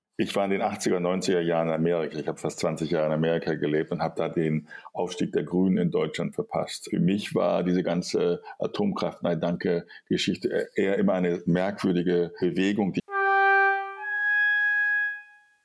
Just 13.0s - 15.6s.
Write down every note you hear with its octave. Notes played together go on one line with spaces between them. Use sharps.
G4
G#5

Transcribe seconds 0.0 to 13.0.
Ich war in den 80er, 90er Jahren in Amerika. Ich habe fast 20 Jahre in Amerika gelebt und habe da den Aufstieg der Grünen in Deutschland verpasst. Für mich war diese ganze Atomkraft, nein, danke, Geschichte eher immer eine merkwürdige Bewegung, die